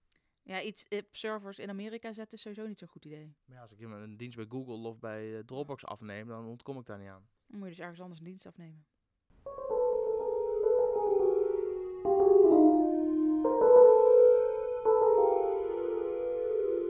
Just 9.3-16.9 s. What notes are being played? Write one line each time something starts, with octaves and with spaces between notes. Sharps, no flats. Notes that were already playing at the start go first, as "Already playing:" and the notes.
C#5
C5
A4 B4
A#4
A4
G#4 A#4
A4 B4
G#4 A#4
G#4
G4
F#4 G#4
F4 G4
F#4 G#4
E4
D#4 F4
A#4 C5
A4 B4
A4 B4
A4 B4
G#4 A#4
F4 G4